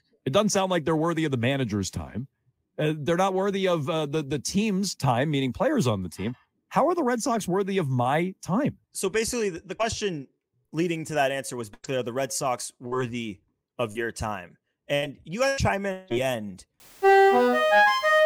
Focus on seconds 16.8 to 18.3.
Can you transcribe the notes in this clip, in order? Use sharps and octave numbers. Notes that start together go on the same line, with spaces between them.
G4
B3
D#5
G#5
C6
D#5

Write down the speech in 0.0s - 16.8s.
It doesn't sound like they're worthy of the manager's time. Uh, they're not worthy of uh, the the team's time, meaning players on the team. How are the Red Sox worthy of my time? So basically, the, the question leading to that answer was clear: the Red Sox worthy of your time, and you got to chime in at the end.